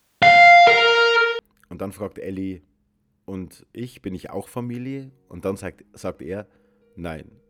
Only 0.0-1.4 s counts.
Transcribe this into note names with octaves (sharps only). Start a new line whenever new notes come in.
F5
A#4